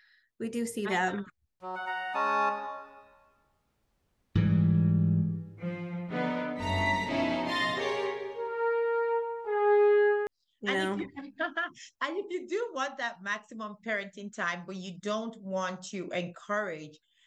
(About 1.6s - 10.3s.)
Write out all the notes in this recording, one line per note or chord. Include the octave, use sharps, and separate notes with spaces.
F#3
F#5
F#5 A#5
G#3 C#4 A5 D#6
G#2 E3 G3
F3
D3 B3 D#4
G1 F#2 A3 A#5 B6
B2 F3 C#4 D#4 E4 A4
D#5 F5 C6 A6 A#6
G4 G#4 A#4 C#5
A#4
G#4